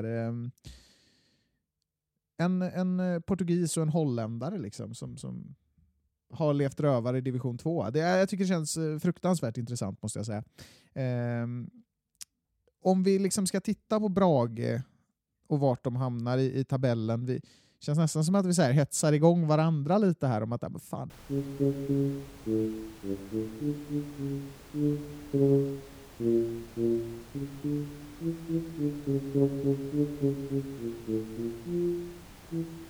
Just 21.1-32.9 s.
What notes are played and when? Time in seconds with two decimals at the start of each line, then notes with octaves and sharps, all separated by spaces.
21.31 C#3
21.60 C#3
21.88 C#3
22.46 A2
23.03 G2
23.32 A2
23.61 D3
23.90 D3
24.19 C#3
24.75 D3
25.33 C#3
26.20 A#2
26.77 A#2
27.34 C#3
27.63 D3
28.21 E3
28.49 E3
28.78 D3
29.07 C#3
29.35 C#3
29.64 C#3
29.93 D3
30.22 C#3
30.50 C#3
30.79 A#2
31.08 A2
31.37 A#2
31.66 F3
32.52 E3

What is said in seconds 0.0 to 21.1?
Ehm, en, en eh, portugis och en holländare liksom, som, som har levt rövare i division 2. Det, jag tycker det känns eh, fruktansvärt intressant måste jag säga. Ehm, om vi liksom ska titta på Brage och vart de hamnar i, i tabellen. Vi, känns nästan som att vi så här hetsar igång varandra lite här om att fan,